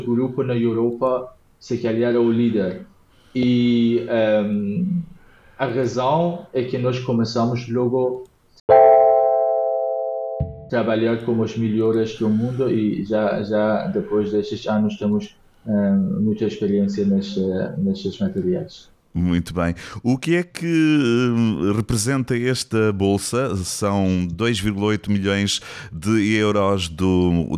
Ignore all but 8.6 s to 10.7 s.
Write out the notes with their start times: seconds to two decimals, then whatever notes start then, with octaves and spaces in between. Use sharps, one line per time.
8.69 A4 C5 E5 G5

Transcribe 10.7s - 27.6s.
trabalhar com os melhores do mundo e já, já depois destes anos temos muita experiência neste, nestes materiais. Muito bem. O que é que hum, representa esta bolsa? São 2,8 milhões de euros do,